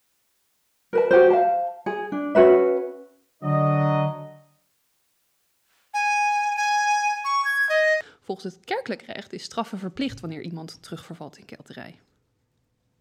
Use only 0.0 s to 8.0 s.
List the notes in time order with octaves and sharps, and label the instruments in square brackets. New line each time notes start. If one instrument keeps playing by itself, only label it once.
[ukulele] A#4 B4 A5
F#4 G4 B4 C5
F5 A5
G#4
D4
C#4 F#4 B4 E5
[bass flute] D3 [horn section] F#3 D4 D#5
[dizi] G#5
G#5
C#6
G#6
D#5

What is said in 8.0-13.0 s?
volgens het kerkelijk recht is straffen verplicht wanneer iemand terugvervalt in kelterij.